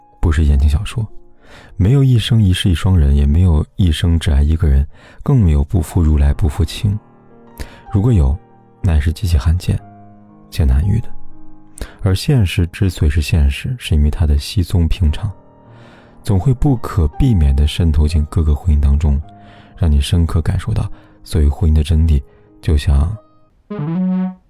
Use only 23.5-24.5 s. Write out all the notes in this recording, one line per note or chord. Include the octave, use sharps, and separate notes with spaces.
G#3
D3
E3
F#3